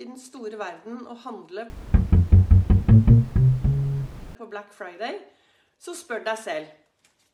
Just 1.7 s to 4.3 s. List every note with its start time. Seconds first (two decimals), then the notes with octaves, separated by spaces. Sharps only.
1.94 F#2
2.12 F2
2.32 F#2
2.51 F#2
2.70 F#2
2.88 A2
3.07 A#2
3.36 C3
3.64 C#3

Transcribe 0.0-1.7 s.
i den store verden og handle